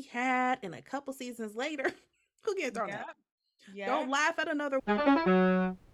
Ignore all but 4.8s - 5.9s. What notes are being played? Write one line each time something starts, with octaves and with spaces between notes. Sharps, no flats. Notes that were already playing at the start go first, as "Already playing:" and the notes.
G#3
D4
C#4
E4
F#3